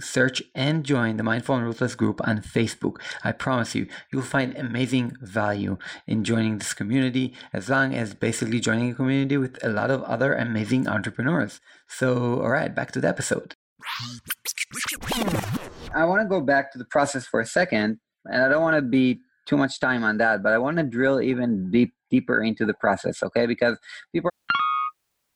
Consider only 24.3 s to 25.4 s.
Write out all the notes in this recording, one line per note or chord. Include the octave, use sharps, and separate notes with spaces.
C#6 D#6 F6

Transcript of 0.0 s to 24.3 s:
search and join the mindful and ruthless group on facebook. I promise you you'll find amazing value in joining this community as long as basically joining a community with a lot of other amazing entrepreneurs. So all right back to the episode I want to go back to the process for a second, and I don't want to be too much time on that, but I want to drill even deep deeper into the process, okay? Because people